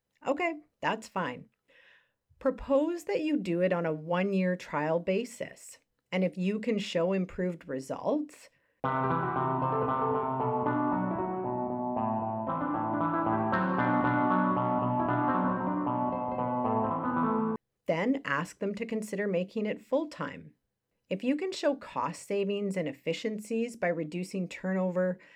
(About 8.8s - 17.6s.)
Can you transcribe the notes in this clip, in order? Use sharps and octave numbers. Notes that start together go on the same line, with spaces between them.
C3 B4
G4
E3
F#4
C3
C3 C5
A4
B4
C3
A4
C3
B2 A4
B2 D4
F#3 F#4
E4
F#3 F#4
B2
B2
A2
A2
E3 C4
D4
A2 E4
D4
E3
E4
A2
G4
F#3 C4
B2 D4
B2 D4
F#3
B2
B2
E4
B2 D4
C4
F#3
C4
F#3
D4
B2
B2 C5
C5
B2 B4
A2 A4
C4
E3
B3
E3
A3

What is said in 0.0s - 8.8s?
Okay, that's fine. Propose that you do it on a one year trial basis. And if you can show improved results,